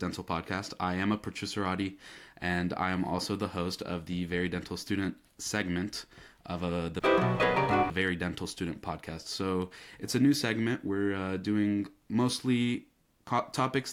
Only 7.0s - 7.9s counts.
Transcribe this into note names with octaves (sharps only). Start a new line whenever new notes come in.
D#4 E4 G4 B4 C5
B2 F#3
B3 G#4 A#4 B4 C#5 D#5
C#3 G4 D5 A#5
G#2 D4 F#4